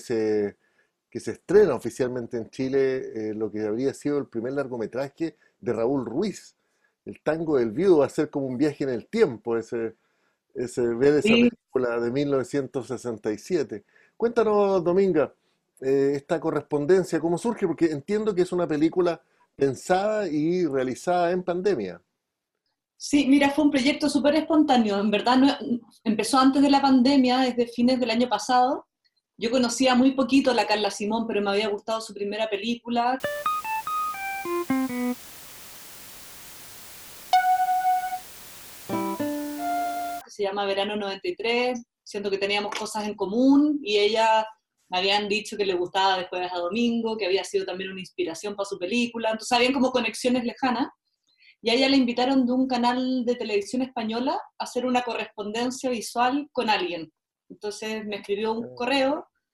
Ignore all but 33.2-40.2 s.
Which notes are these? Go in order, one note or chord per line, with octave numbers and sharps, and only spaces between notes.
D5
D#6
A5
D#6
G5
F4
C4
B3
F#5
G3 E4
D4
F5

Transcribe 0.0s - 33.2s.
se, que se estrena oficialmente en Chile, eh, lo que habría sido el primer largometraje de Raúl Ruiz, El tango del viudo, va a ser como un viaje en el tiempo, ese, ese ver esa película de 1967. Cuéntanos, Dominga, esta correspondencia, ¿cómo surge? Porque entiendo que es una película pensada y realizada en pandemia. Sí, mira, fue un proyecto súper espontáneo. En verdad, no, empezó antes de la pandemia, desde fines del año pasado. Yo conocía muy poquito a la Carla Simón, pero me había gustado su primera película,